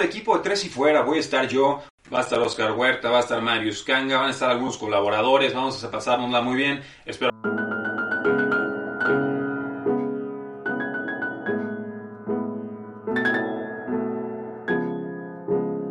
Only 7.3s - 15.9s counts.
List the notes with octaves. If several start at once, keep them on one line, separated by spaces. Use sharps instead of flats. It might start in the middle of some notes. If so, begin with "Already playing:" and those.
Already playing: A2
A2 G#3 B3 F6
F#6
F6
F#6
F6
F#6
C#3 G#3 B3 F6
F#6
F6
F#6
C#3 G#3 B3 F6
C#3 G#3 B3
C#3 G#3 B3 F#6
G#6
F#6
G#6
F#6
A2 G#3 B3 G#6
A2 G#3 B3
B2 A3
A6
G#6
A6
B2 A3
C#3 F3 G#3 B3 G#6
C#3 F3 G#3 B3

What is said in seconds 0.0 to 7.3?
equipo de Tres y Fuera, voy a estar yo, Va a estar Oscar Huerta, va a estar Marius Kanga, van a estar algunos colaboradores, vamos a pasárnosla muy bien. Espero